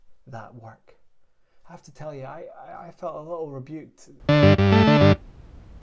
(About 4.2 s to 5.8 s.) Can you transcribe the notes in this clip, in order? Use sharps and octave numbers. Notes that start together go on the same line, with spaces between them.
D3
G2
G2
A3
D3
G2